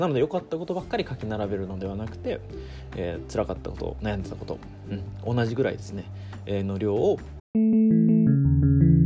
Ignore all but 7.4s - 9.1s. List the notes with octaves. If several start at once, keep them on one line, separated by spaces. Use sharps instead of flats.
A3
A3
E3
A3
C#3
D#2
C#3
E3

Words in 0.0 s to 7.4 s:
なので良かったことばっかり書き並べるのではなくて、えー、辛かったこと悩んでたこと、うん、同じぐらいですね、の量を、